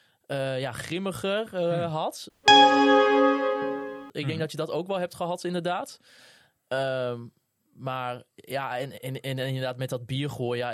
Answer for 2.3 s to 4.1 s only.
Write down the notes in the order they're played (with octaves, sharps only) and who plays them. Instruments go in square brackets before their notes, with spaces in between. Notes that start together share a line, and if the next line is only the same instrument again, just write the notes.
[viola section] C#4 G#4 C5 [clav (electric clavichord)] G#5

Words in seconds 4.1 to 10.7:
Ik denk dat je dat ook wel hebt gehad, inderdaad. Ehm, maar ja, en, en, en, inderdaad met dat bier gooien.